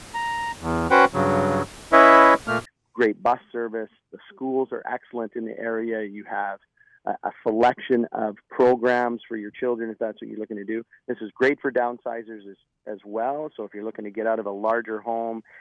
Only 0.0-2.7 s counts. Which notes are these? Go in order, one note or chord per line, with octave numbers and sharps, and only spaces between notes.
A#5
E2
C#4 F#4 B4 C5 F#5 G5
G2 C#3 F#3
C#4 E4 B4 C#5 D#5 E5
A#2 A3 A#3 F6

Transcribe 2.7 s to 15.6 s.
Great bus service. The schools are excellent in the area. You have a, selection of programs for your children if that's what you're looking to do. This is great for downsizers as, as well. So if you're looking to get out of a larger home